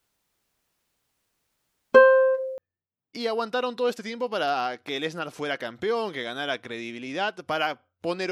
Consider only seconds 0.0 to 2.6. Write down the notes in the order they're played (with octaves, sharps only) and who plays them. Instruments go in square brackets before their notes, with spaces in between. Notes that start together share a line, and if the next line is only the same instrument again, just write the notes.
[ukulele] C5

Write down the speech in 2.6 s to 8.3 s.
Y aguantaron todo este tiempo para que Lesnar fuera campeón, que ganara credibilidad, para poner